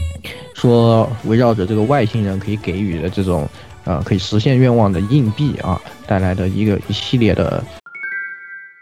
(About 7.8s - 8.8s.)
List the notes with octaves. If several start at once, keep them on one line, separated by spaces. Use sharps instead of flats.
F6
C#7
G6
B6